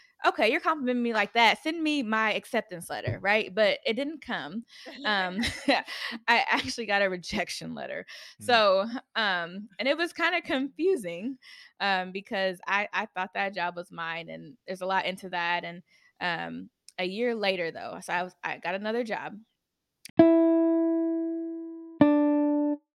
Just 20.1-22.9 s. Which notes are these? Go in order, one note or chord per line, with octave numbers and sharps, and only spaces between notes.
E4
D4